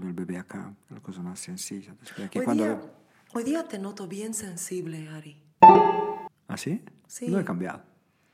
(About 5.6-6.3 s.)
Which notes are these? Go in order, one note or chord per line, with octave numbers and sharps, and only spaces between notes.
A5
G4
G#4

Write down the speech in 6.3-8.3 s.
¿Ah, sí? Sí. No he cambiado.